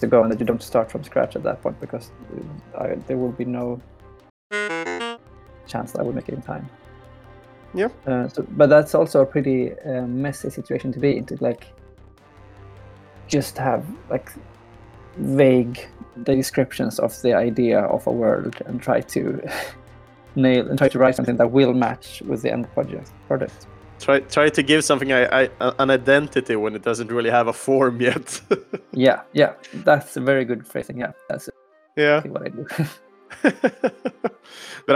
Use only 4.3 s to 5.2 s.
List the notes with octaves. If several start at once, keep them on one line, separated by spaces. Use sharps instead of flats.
G#3
E3
F2
A#3